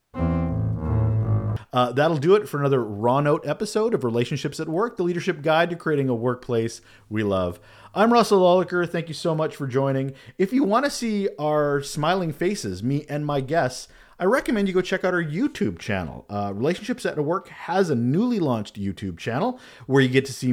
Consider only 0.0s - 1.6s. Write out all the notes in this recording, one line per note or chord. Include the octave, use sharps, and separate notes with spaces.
E2 C4
A1
D#2 A2
G#1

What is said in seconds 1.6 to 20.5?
Uh, that'll do it for another Raw Note episode of Relationships at Work, the leadership guide to creating a workplace we love. I'm Russel Lolacher. Thank you so much for joining. If you want to see our smiling faces, me and my guests, I recommend you go check out our YouTube channel. Uh, Relationships at Work has a newly launched YouTube channel where you get to see